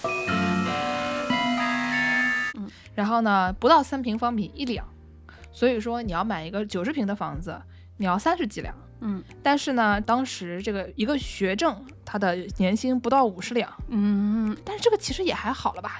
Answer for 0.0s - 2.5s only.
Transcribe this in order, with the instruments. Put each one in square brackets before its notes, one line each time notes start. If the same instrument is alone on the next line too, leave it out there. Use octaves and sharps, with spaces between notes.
[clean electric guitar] F#4 B4 E5 [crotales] D6 D#7
[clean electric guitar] F#2 A3 [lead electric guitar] F3 [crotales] E6 F6 A#6
[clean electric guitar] B3 F5 F#5 [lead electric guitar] D4 C5
[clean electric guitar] B3 E5 F5 [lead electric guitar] B5 [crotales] B6 C7
[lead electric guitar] G5 A#5 [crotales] D#6 G#6 C7
[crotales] A6 C#7 F7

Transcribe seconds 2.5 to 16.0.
嗯，然后呢，不到三平方米一两，所以说你要买一个九十平的房子，你要三十几两。嗯但是呢，当时这个一个学政他的年薪不到五十两，嗯但是这个其实也还好了吧？